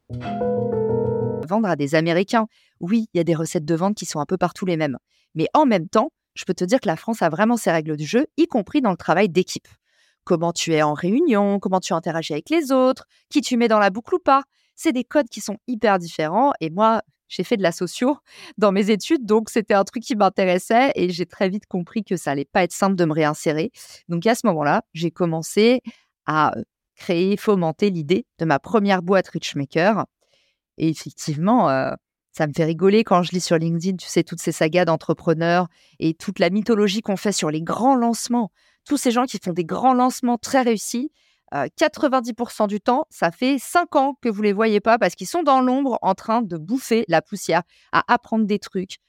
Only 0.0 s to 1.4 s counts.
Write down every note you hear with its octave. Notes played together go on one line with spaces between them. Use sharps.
B2
G#3 F5
G#3 B4
B2 A#4
B2 A4
B2 A#4
B2 A#4
B2